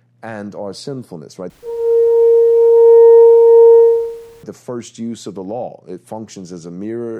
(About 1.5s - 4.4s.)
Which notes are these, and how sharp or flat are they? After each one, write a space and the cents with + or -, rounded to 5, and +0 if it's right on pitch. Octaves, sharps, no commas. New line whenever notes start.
A#4 -15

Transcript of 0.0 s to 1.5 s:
and our sinfulness, right?